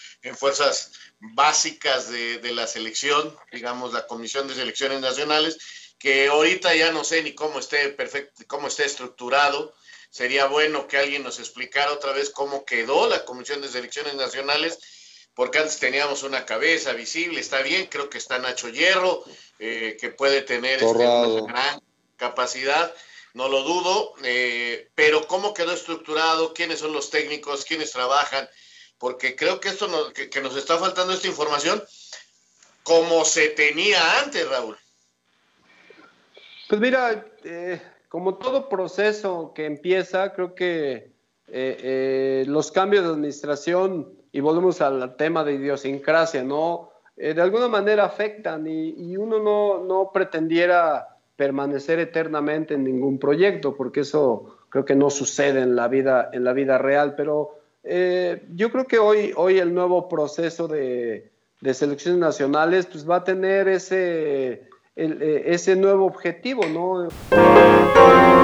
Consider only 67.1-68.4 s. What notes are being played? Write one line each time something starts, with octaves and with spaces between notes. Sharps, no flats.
G#2 F3 A#3 C5
C#5
G#4 C5
F#2 F3 C4 A#4 C#5